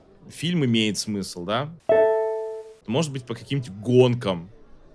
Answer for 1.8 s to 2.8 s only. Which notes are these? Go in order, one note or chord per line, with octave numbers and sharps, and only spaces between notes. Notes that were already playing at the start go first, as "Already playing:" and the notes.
A4 E5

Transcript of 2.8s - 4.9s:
Может быть, по каким-то гонкам